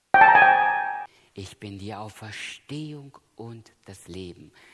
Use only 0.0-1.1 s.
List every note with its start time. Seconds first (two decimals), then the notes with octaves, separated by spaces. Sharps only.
0.14 G5
0.21 A5
0.28 A#5
0.35 G#5
0.42 G5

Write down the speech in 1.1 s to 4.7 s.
ich bin die Auferstehung und das Leben.